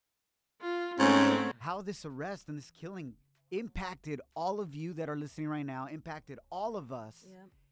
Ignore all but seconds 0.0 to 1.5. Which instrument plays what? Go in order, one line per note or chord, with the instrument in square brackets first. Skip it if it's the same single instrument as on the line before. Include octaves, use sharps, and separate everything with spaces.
[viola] F4
[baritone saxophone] G#2 [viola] A3 C4 [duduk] C#4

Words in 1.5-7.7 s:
how this arrest and this killing impacted all of you that are listening right now, impacted all of us. Yep.